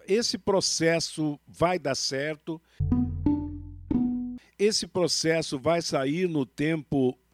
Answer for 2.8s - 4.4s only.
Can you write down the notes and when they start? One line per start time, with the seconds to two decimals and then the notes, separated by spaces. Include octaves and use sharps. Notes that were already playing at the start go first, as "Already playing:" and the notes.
Already playing: F1 F2 D3
2.92 B3
3.26 D4
3.91 D4
3.94 B3